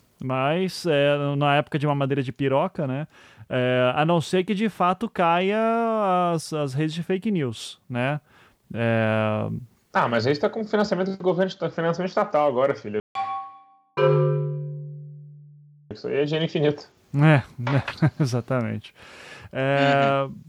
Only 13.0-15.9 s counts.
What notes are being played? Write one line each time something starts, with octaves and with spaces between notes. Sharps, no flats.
G5 C#6
D3 F#4 G#4 C5